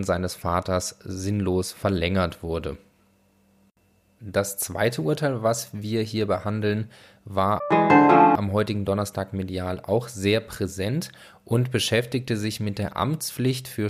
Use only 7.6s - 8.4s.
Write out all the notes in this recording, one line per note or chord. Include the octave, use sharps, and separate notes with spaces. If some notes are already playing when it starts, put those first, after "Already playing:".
Already playing: D5
E3 G#3
D3 C5
F3 A3 C#4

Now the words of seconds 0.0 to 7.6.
seines Vaters sinnlos verlängert wurde. Das zweite Urteil, was wir hier behandeln, war